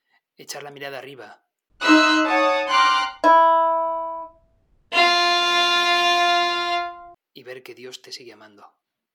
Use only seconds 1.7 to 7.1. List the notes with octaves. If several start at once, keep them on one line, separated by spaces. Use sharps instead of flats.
D#4 E5 C6 E6 F#6
C#5 F#5 A5 D#6
G5 A#5 C6 D6 F6 F#6
E4
F4 F5